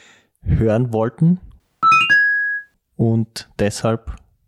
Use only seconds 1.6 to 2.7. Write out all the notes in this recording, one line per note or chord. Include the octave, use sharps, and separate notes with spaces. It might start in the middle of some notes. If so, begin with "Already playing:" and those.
E6
D#7
F7
G#6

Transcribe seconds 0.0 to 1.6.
hören wollten